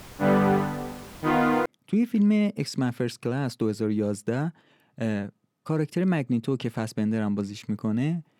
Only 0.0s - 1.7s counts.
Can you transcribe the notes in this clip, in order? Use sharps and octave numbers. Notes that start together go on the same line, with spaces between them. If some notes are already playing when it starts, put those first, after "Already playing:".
G2 D3 G3 B3
D#3 B3 F4